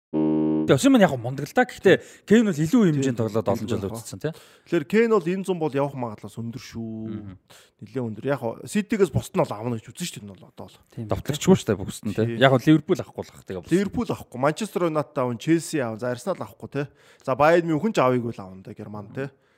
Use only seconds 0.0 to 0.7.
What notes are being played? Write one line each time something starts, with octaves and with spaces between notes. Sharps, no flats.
D#2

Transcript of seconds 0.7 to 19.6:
Тэг Осимн яг мундаг л да. Гэхдээ Кейн бол илүү хэмжээнд тоглоод олон жил үзсэн тий. Тэгэхээр Кейн бол энэ зам бол явах магадлал өндөр шүү. Нилээ өндөр. Яг Ситигээс бусд нь бол авна гэж үзэн шүү дээ энэ бол одоо бол. Довтлогчгүй шүү дээ бүгд нь тий. Яг Ливерпул авахгүй л ах тэгээ. Ливерпул авахгүй, Манчестер Юнайтед аван, Челси аван, за Арсенал авахгүй тий. За Байерн Мюнхен ч авыг бол авна да Герман тий.